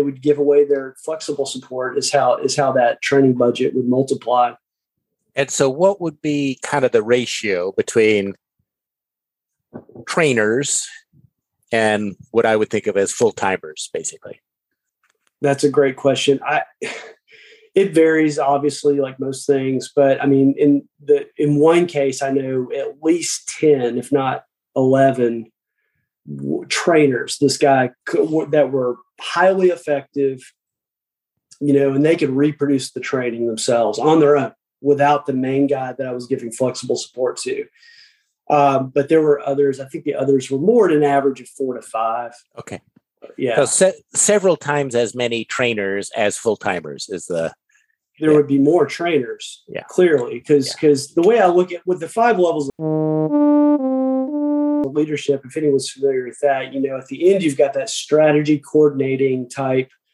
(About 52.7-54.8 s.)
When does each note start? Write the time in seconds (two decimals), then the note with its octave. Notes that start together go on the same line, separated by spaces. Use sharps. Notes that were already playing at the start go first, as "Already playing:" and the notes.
52.80 D#3
53.30 D4
53.79 C4
54.29 D4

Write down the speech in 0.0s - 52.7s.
would give away their flexible support is how, is how that training budget would multiply. And so what would be kind of the ratio between trainers and what I would think of as full timers, basically? That's a great question. I, it varies obviously like most things but i mean in the in one case i know at least 10 if not 11 w- trainers this guy could, that were highly effective you know and they could reproduce the training themselves on their own without the main guy that i was giving flexible support to. Um, but there were others i think the others were more than an average of four to five. Okay. Yeah. So se- several times as many trainers as full timers is the there Yeah. would be more trainers. Yeah. Clearly, because Yeah. because the way I look at with the five levels